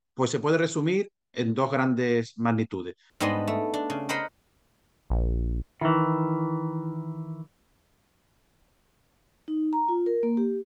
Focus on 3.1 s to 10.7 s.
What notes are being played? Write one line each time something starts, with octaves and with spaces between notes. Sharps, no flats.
G#2 G3 B3 D4 D#5 C6
A3
D4
C#3
A#4 C5 D#5 F#5 B5 C6
A#1
D#3 E3 E4
D#4
A#5
F4
A#4
A#3
G4